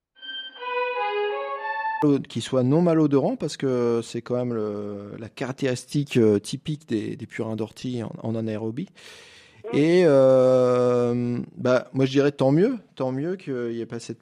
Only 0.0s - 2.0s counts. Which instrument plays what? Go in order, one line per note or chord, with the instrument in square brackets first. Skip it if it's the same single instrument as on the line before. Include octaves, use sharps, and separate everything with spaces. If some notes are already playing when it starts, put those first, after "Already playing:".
[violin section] G6
B4
G#4
C#5
A5